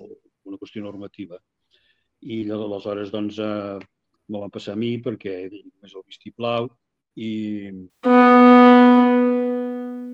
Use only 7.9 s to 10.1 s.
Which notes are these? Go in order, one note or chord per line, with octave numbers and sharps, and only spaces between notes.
B3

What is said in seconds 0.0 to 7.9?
una qüestió normativa. I aleshores doncs, eh, me van passar a mi perquè només el vistiplau i,